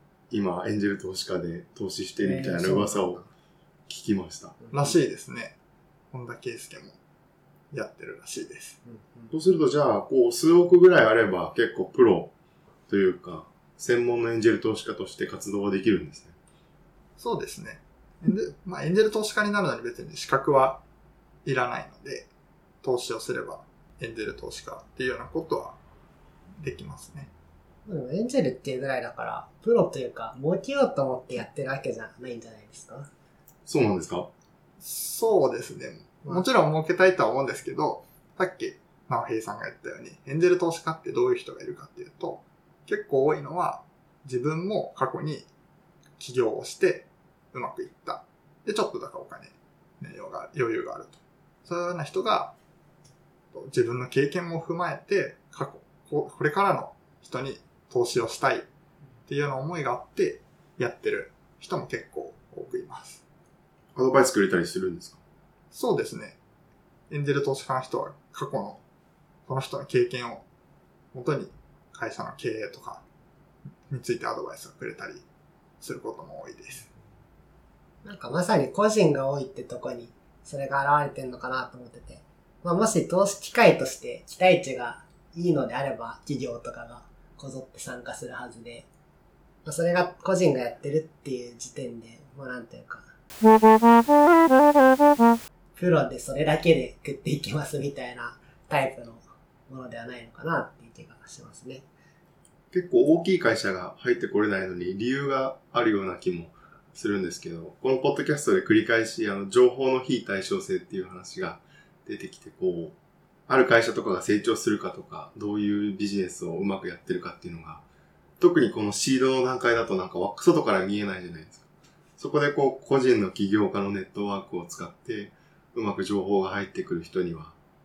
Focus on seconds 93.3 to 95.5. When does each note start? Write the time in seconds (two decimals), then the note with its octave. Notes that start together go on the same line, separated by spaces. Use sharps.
93.42 A3
93.62 A3
93.81 A#3
94.07 D4
94.27 F4
94.33 E4
94.49 C4
94.59 D4
94.74 D4
94.79 C4
94.99 D4
95.18 A#3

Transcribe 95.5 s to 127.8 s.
プロでそれだけで食っていきますみたいなタイプのものではないのかなっていう気がしますね。結構大きい会社が入ってこれないのに理由があるような気もするんですけど、このポッドキャストで繰り返し、あの、情報の非対称性っていう話が出てきて、こう、ある会社とかが成長するかとか、どういうビジネスをうまくやってるかっていうのが、特にこのシードの段階だとなんか外から見えないじゃないですか。そこでこう、個人の起業家のネットワークを使って、うまく情報が入ってくる人には、